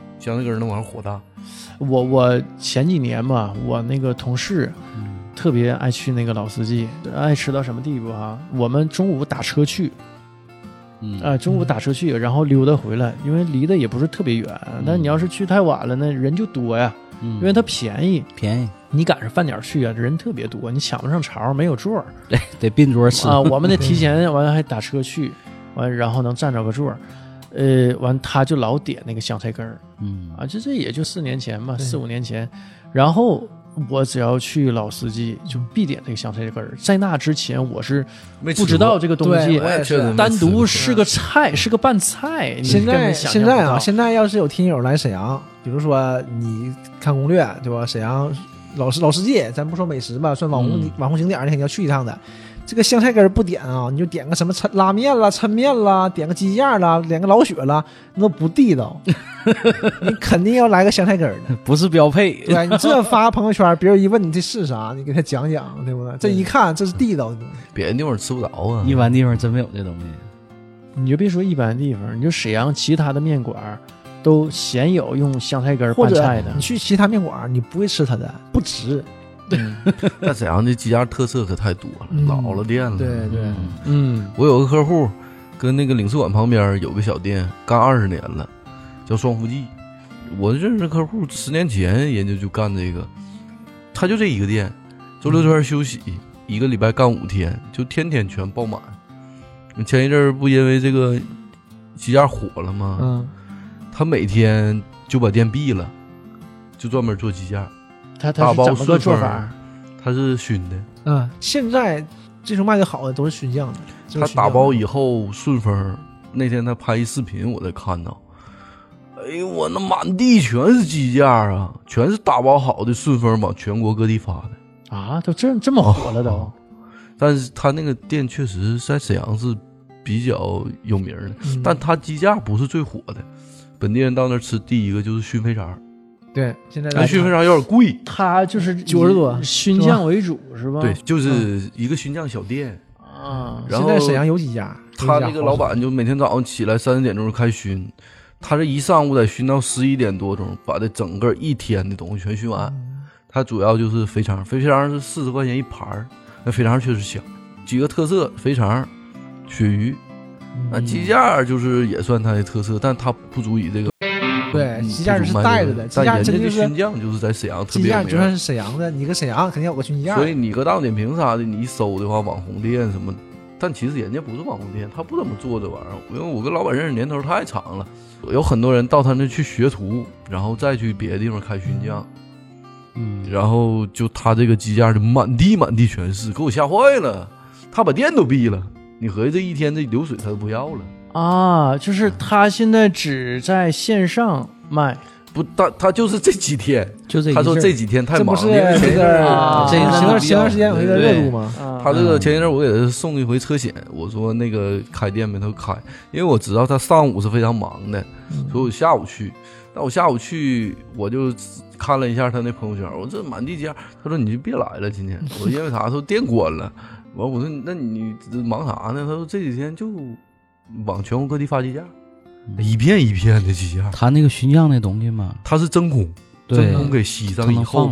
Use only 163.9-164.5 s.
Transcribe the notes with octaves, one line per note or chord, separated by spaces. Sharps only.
G3
C3